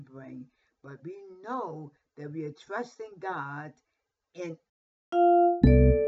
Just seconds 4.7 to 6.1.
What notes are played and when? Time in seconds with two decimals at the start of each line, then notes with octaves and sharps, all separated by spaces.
5.12 F4 F5
5.64 C2 B3 A4 D5